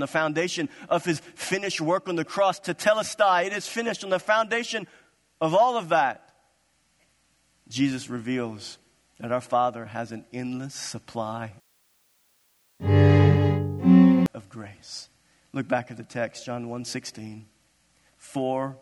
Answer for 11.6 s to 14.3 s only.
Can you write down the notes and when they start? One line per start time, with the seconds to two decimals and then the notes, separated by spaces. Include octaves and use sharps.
12.83 G2 D3 G#4
13.81 F#3 C4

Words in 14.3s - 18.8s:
of grace. Look back at the text, John 1:16. For